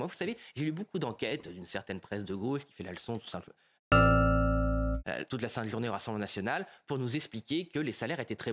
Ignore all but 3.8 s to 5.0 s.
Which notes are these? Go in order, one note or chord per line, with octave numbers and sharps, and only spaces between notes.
A1 C4 D5 E6 F6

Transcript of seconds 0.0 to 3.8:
Moi, vous savez, j'ai lu beaucoup d'enquêtes d'une certaine presse de gauche qui fait la leçon tout simplement